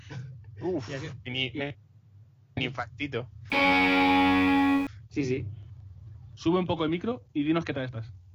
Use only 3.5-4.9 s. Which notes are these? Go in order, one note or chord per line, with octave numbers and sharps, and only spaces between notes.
C#4 A#4 C#5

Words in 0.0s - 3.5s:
Uf, Y así- ni, ni infartito.